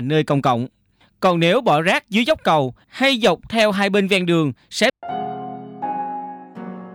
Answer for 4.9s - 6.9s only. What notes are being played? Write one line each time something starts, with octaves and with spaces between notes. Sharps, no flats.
F5
C3 F3 G#3 F#5
F#3 C4 D#4 G#5
A#2 F#3 A#3